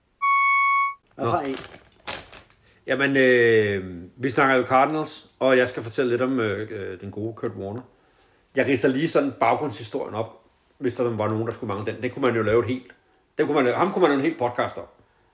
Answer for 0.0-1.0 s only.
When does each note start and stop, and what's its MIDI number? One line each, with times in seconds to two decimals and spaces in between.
0.23 0.87 85